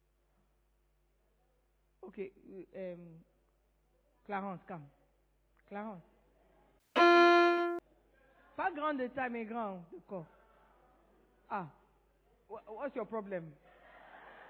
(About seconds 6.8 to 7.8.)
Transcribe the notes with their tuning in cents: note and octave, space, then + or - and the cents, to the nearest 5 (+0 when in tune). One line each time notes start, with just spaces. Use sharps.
F4 -15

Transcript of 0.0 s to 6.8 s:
Ok, euh, Clarence, come. Clarence.